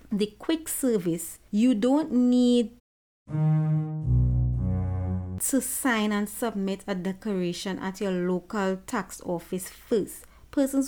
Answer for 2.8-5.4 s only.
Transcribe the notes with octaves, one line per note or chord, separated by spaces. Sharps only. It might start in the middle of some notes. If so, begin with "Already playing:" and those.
D#3
B1
F#2